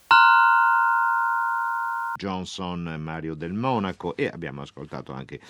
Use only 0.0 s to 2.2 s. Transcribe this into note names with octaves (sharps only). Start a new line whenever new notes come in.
A#5 C6 F6 F#6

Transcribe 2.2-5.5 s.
Johnson, Mario Del Monaco e abbiamo ascoltato anche